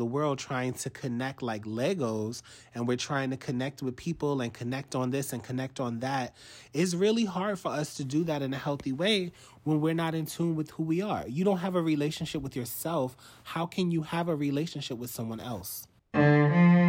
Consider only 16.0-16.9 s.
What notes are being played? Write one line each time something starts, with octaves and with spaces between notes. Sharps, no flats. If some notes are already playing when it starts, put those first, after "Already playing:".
D3
F3